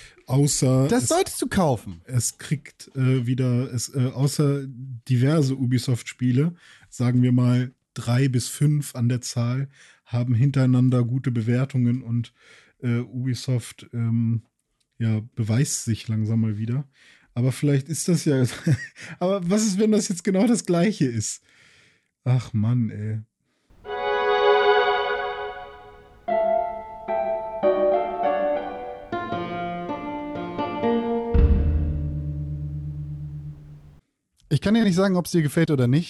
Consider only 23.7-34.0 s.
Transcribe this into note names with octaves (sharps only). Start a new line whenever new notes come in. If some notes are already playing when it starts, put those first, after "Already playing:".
G#4 B4 C#5 F#5
A4 E5 F5
A4 E5 G5
D#4 F#4 D5 G5
A4 F5 G5
D4 C#5 D5 F#5
B4 G5
F4
F3
D4
F3
D4
A#3
D#2 D3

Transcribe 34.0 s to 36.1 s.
Ich kann dir nicht sagen, ob es dir gefällt oder nicht.